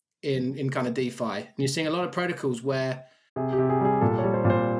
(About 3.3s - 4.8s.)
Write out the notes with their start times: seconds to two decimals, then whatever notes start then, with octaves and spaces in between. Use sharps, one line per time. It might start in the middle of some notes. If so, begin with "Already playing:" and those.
3.36 C3 G#4
3.53 G4
3.58 C3
3.70 G#4
3.80 G3 G#4
4.01 A#2 A4
4.18 C#5
4.24 G3
4.34 C5
4.45 A#2
4.50 C5